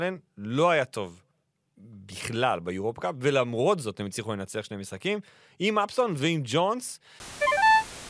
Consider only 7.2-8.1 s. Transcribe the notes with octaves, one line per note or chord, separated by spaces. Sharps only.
D5
C6
D5
G5
A5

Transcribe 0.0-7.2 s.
אלן, לא היה טוב בכלל ביורופ קאפ, ולמרות זאת הם הצליחו לנצח שני משחקים, עם אפסון ועם ג'ונס,